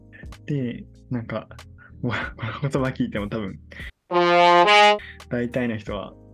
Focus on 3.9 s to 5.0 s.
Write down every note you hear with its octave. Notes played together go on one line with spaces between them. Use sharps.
F3
G#3